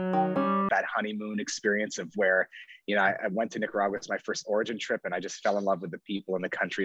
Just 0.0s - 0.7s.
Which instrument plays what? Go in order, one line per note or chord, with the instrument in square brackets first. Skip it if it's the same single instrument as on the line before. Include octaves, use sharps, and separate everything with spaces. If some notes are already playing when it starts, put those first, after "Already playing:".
Already playing: [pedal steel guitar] F#3
[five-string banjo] D#3
[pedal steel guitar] G3 [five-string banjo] C#4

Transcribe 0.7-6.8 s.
that honeymoon experience of where, you know, I, I, went to Nicaragua. It's my first origin trip, and I just fell in love with the people and the country